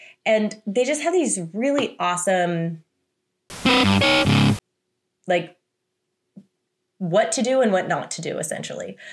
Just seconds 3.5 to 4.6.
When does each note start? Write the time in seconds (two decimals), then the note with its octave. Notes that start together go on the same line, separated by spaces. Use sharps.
3.66 C4 B4
3.84 G2
4.02 D#4 C#5
4.26 G#2 C#3